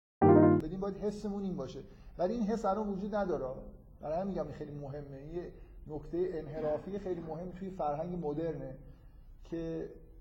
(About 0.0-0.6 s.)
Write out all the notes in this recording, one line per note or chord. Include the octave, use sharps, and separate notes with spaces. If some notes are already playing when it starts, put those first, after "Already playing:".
G2 D#3 A#3 G4
F4
D#4
F4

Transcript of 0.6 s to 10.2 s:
بدیم باید حسمون این باشه. ولی این حس الان وجود نداره. برای همین میگم خیلی مهمه. یه نکته انحرافی خیلی مهم توی فرهنگ مدرنه که